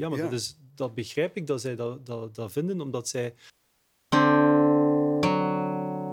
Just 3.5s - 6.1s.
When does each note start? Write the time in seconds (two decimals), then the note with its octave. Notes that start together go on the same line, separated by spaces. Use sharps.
4.12 D3 C4
5.23 F#3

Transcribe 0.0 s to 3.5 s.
Ja, maar Ja. Dat, is, dat begrijp ik dat zij dat, dat, dat vinden, omdat zij